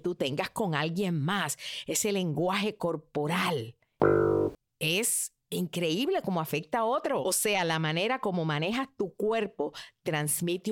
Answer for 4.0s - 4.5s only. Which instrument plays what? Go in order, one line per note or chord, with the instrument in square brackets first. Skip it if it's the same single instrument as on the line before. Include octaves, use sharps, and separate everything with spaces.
[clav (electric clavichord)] G1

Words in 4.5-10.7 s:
es increíble cómo afecta a otro. O sea, la manera como manejas tu cuerpo transmite